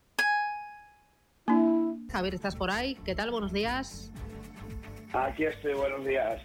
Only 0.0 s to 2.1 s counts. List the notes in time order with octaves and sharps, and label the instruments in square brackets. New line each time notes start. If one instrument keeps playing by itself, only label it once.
[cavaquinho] G#5
[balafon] A#3 D4 [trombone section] E4